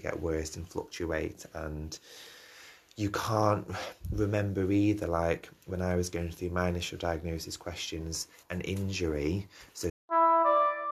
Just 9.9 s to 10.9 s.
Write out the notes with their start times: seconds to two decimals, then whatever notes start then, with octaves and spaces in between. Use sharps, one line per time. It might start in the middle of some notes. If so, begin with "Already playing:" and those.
10.11 E4
10.44 D5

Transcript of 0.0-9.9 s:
get worse and fluctuate and you can't remember either like when i was going through my initial diagnosis questions an injury so